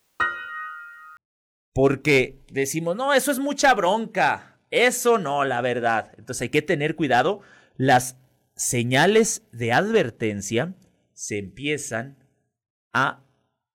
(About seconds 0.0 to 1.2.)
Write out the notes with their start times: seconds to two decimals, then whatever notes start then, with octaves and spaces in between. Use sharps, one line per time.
0.20 D#6 F6 F#6 A#6